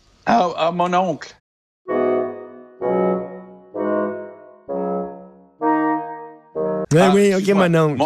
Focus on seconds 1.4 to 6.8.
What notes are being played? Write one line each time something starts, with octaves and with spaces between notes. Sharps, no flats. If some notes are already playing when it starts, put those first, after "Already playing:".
G#2 E3 B3 F#4
C#2 B2 F#3 C#4 F#4
G#2 E3 G#3 D#4 F#4
C#2 C#3 F#3
D#3 A#3 D#4
D#2 D#3 F#3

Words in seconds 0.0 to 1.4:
Ah, ah, mon oncle.